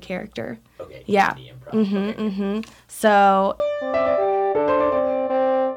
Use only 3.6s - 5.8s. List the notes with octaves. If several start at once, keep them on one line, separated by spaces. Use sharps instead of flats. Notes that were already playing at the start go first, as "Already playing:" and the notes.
Already playing: D5
C4
E5
D5
G4
D4 A4
C5
D5
C4 D5
C4